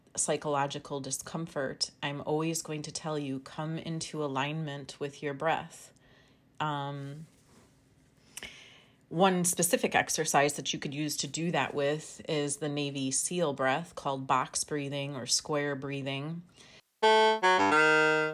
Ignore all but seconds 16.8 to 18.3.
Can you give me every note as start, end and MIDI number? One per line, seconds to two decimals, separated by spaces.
17.03 17.32 57
17.43 17.56 54
17.58 17.69 43
17.71 18.28 51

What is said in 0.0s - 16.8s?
psychological discomfort, I'm always going to tell you come into alignment with your breath. Um, one specific exercise that you could use to do that with is the Navy SEAL breath called box breathing or square breathing.